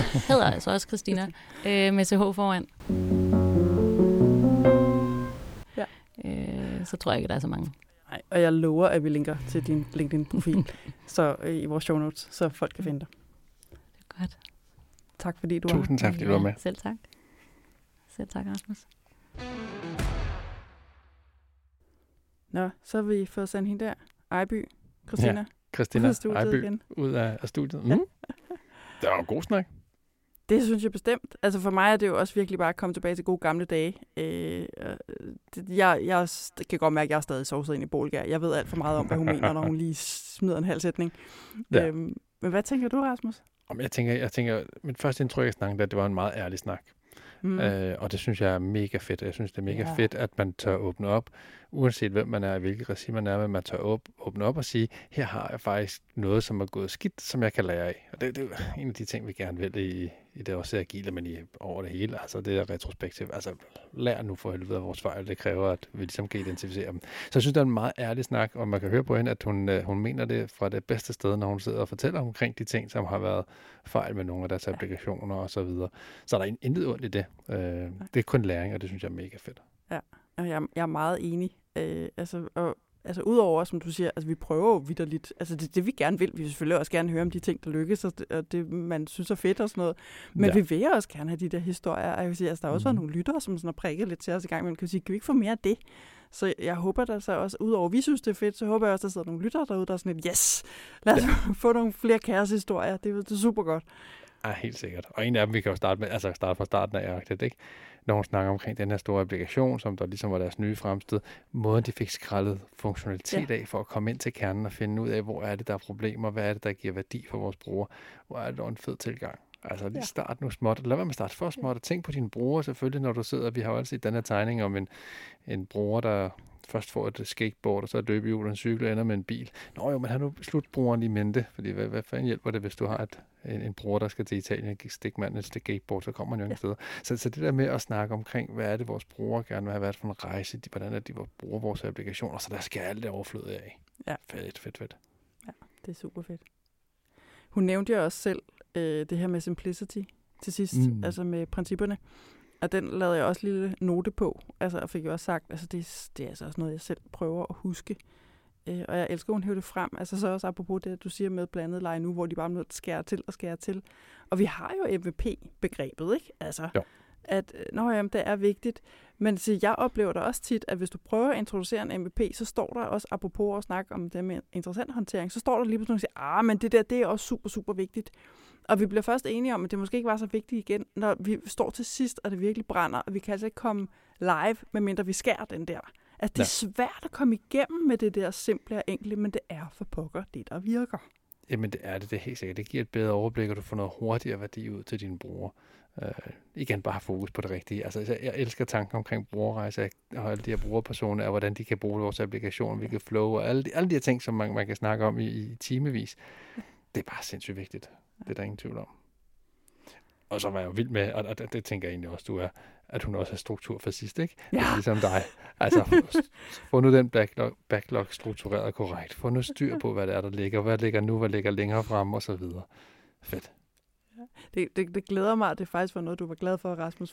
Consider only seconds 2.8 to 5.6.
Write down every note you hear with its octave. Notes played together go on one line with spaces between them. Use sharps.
F#2
F#2
F#2
F3
A3
F#3
B2
C4
B2 C5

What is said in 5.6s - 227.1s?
Ja. Øh, så tror jeg ikke, der er så mange. Nej, og jeg lover, at vi linker til din LinkedIn-profil så øh, i vores show notes, så folk kan finde dig. Det er godt. Tak fordi du var. Tusind tak, fordi du var med. Selv tak. Selv tak, Rasmus. Nå, så har vi fået sendt hende der. Ejby, Christina, ja, Christina ud af studiet Ejby igen. ud af, af studiet. Mm. Det var en god snak. Det synes jeg bestemt. Altså for mig er det jo også virkelig bare at komme tilbage til gode gamle dage. Øh, øh, det, jeg, jeg kan godt mærke, at jeg er stadig sovset ind i Bolgær. Jeg ved alt for meget om, hvad hun mener, når hun lige smider en halv sætning. Ja. Øhm, men hvad tænker du, Rasmus? Om jeg tænker, jeg tænker, mit første indtryk af snakken, det var en meget ærlig snak. Mm. Øh, og det synes jeg er mega fedt. Jeg synes, det er mega ja. fedt, at man tør åbne op, uanset hvem man er, og hvilket regi man er, men man tør åb- åbne op og sige, her har jeg faktisk noget, som er gået skidt, som jeg kan lære af. Og det, det er en af de ting, vi gerne vil i, i det også agile, men i, over det hele. Altså det er retrospektivt. Altså lær nu for helvede af vores fejl. Det kræver, at vi ligesom kan identificere dem. Så jeg synes, det er en meget ærlig snak, og man kan høre på hende, at hun, øh, hun mener det fra det bedste sted, når hun sidder og fortæller omkring de ting, som har været fejl med nogle af deres applikationer og så videre. Så er der intet ondt i det. Øh, det er kun læring, og det synes jeg er mega fedt. Og jeg, jeg er meget enig. Øh, altså, og, altså udover, som du siger, altså vi prøver vidderligt. Altså det, det vi gerne vil. Vi vil selvfølgelig også gerne høre om de ting, der lykkes, og det, og det man synes er fedt og sådan noget. Men Ja. vi vil også gerne have de der historier. Og jeg vil sige, altså, der har også Mhm. været nogle lyttere, som sådan har prikket lidt til os i gang, men kan sige, kan vi ikke få mere af det? Så jeg håber der så også, udover at vi synes, det er fedt, så håber jeg også, der sidder nogle lyttere derude, der er sådan et, yes, lad os ja. få nogle flere kærestehistorier. Det, det er super godt. Ja, helt sikkert. Og en af dem, vi kan jo starte med, altså starte fra starten af Arctic, ikke? Når hun snakker omkring den her store applikation, som der ligesom var deres nye fremstød, måden de fik skrællet funktionalitet ja. af for at komme ind til kernen og finde ud af, hvor er det, der er problemer, hvad er det, der giver værdi for vores brugere, hvor er det dog en fed tilgang. Altså lige Ja. start nu småt. Lad være med at starte for småt, og tænk på dine brugere selvfølgelig, når du sidder. Vi har jo altid den her tegning om en, en bruger, der først får et skateboard, og så et løbehjul og en cykel, og ender med en bil. Nå jo, men har nu slutbrugeren i mente, fordi hvad, hvad fanden hjælper det, hvis du har et, en, en bruger, der skal til Italien og stikke manden et skateboard, så kommer man jo ingen Ja. steder. Så, så det der med at snakke omkring, hvad er det, vores brugere gerne vil have, hvad er det for en rejse, de, hvordan er det, de bruger vores applikationer, så der skal alt det overfløde af. Ja. Fedt, fedt, fedt. Det er super fedt. Hun nævnte jo også selv øh, det her med simplicity til sidst, mm. altså med principperne. Og den lavede jeg også lille note på, altså, og fik jo også sagt, altså det, det er altså også noget, jeg selv prøver at huske. Øh, og jeg elsker, at hun hæver det frem. Altså så også apropos det, du siger med blandet leje nu, hvor de bare nødt skære til og skære til. Og vi har jo MVP-begrebet, ikke? Altså, Jo. at øh, nå, jamen, det er vigtigt. Men så jeg oplever da også tit, at hvis du prøver at introducere en MVP, så står der også, apropos at snakke om det med interessant håndtering, så står der lige pludselig og siger, ah, men det der, det er også super, super vigtigt. Og vi bliver først enige om, at det måske ikke var så vigtigt igen, når vi står til sidst, og det virkelig brænder, og vi kan altså ikke komme live, medmindre vi skærer den der. At det er svært at komme igennem med det der simple og enkle, men det er for pokker det, der virker. Jamen det er det, det er helt sikkert. Det giver et bedre overblik, og du får noget hurtigere værdi ud til dine brugere. Uh, igen, bare fokus på det rigtige. Altså, jeg, elsker tanken omkring brugerrejser, har alle de her brugerpersoner, og hvordan de kan bruge vores applikation, hvilket flow, og alle de, alle de her ting, som man, man kan snakke om i, i timevis. Det er bare sindssygt vigtigt. Det er der ingen tvivl om. Og så var jeg jo vild med, og og det, det tænker jeg egentlig også, du er, at hun også er struktur for sidst, ikke? Ja. Ligesom dig. Altså, få nu den backlog, backlog struktureret korrekt. Få nu styr på, hvad det er, der ligger. Hvad ligger nu, hvad ligger længere frem, og så videre. Fedt. Det, det, det glæder mig, at det faktisk var noget, du var glad for, Rasmus,